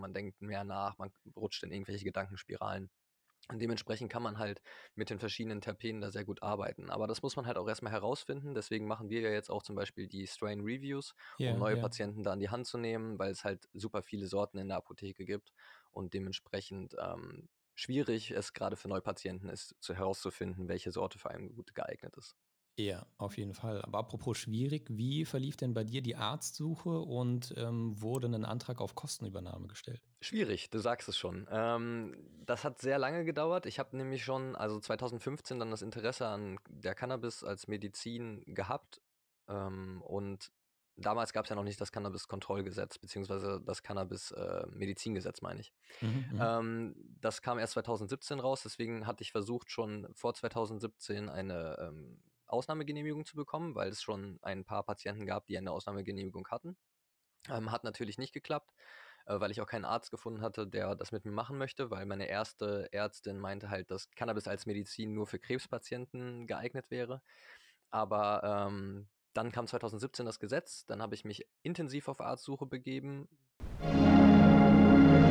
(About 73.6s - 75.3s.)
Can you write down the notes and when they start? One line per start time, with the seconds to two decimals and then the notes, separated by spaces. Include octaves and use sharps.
73.78 F2 D#3 G#3 C#4 F5
74.71 F5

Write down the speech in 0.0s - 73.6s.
Man denkt mehr nach, man rutscht in irgendwelche Gedankenspiralen. Und dementsprechend kann man halt mit den verschiedenen Terpenen da sehr gut arbeiten. Aber das muss man halt auch erstmal herausfinden. Deswegen machen wir ja jetzt auch zum Beispiel die Strain Reviews, um yeah, neue yeah. Patienten da an die Hand zu nehmen, weil es halt super viele Sorten in der Apotheke gibt und dementsprechend ähm, schwierig es gerade für Neupatienten ist, zu herauszufinden, welche Sorte für einen gut geeignet ist. Ja, auf jeden Fall. Aber apropos schwierig, wie verlief denn bei dir die Arztsuche und ähm, wurde ein Antrag auf Kostenübernahme gestellt? Schwierig, du sagst es schon. Ähm, das hat sehr lange gedauert. Ich habe nämlich schon, also 2015, dann das Interesse an der Cannabis als Medizin gehabt. Ähm, und damals gab es ja noch nicht das Cannabis-Kontrollgesetz, beziehungsweise das Cannabis-Medizingesetz, äh, meine ich. Mhm, mhm, ähm, das kam erst 2017 raus, deswegen hatte ich versucht, schon vor 2017 eine ähm, Ausnahmegenehmigung zu bekommen, weil es schon ein paar Patienten gab, die eine Ausnahmegenehmigung hatten. Ähm, hat natürlich nicht geklappt, äh, weil ich auch keinen Arzt gefunden hatte, der das mit mir machen möchte, weil meine erste Ärztin meinte halt, dass Cannabis als Medizin nur für Krebspatienten geeignet wäre. Aber ähm, dann kam 2017 das Gesetz, dann habe ich mich intensiv auf Arztsuche begeben,